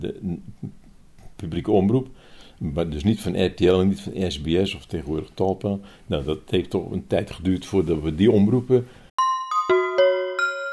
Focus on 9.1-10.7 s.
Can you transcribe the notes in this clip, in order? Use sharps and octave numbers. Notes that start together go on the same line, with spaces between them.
C6
D#6
F#4
C#5
F6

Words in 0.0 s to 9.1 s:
de publieke omroep. Maar dus niet van RTL en niet van SBS of tegenwoordig Talpa. Nou, dat heeft toch een tijd geduurd voordat we die omroepen